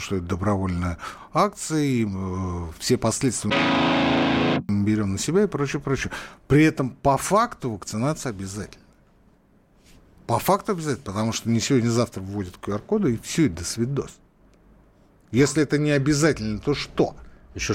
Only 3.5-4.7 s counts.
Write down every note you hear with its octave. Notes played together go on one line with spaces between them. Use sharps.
E2 C#3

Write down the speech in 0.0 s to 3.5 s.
что это добровольная акция, и э, все последствия